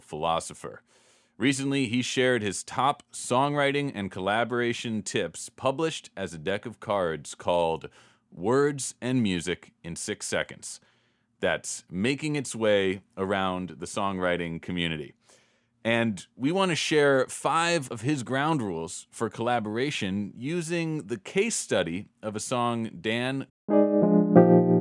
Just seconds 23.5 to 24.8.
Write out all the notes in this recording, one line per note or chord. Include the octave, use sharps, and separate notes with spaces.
G#3 D#4 G#4 D5
F3 G#3 D4
A#2 F3 A#3 D#4 G4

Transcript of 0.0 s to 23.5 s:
philosopher. Recently, he shared his top songwriting and collaboration tips published as a deck of cards called Words and Music in Six Seconds that's making its way around the songwriting community. And we want to share five of his ground rules for collaboration using the case study of a song Dan